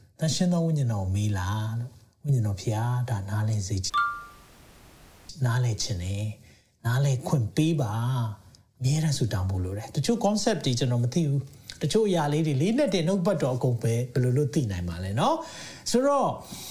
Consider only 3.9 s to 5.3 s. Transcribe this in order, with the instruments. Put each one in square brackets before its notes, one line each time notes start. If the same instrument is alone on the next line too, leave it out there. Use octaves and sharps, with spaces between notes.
[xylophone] D6 F6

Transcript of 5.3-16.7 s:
နားလဲခြင်းနဲ့နားလဲခွင့်ပေးပါ အမြဲတမ်းဆူတောင်းဖို့လိုတယ်တချို့ concept တွေကျွန်တော်မသိဘူး တချို့အရာလေးတွေလေးနဲ့တင်နှုတ်ပတ်တော်အကုန်ပဲဘယ်လိုလုပ်သိနိုင်မှာလဲเนาะဆိုတော့